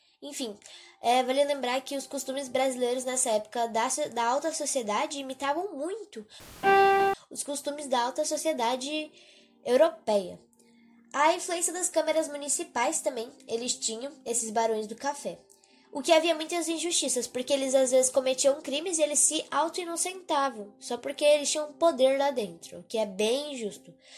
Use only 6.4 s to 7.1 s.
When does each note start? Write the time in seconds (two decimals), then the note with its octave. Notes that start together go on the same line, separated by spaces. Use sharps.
6.64 G4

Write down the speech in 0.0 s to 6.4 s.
Enfim, é, vale lembrar que os costumes brasileiros nessa época da, da alta sociedade imitavam muito